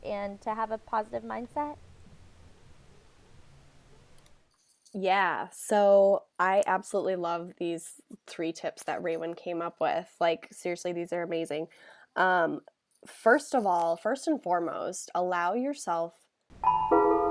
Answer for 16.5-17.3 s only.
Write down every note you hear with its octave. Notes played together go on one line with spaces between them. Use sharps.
A5 B5
E4 G#4 B4 F5
A4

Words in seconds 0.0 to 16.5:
and to have a positive mindset? Yeah, so I absolutely love these three tips that Raywin came up with. Like, seriously, these are amazing. Um, first of all, first and foremost, allow yourself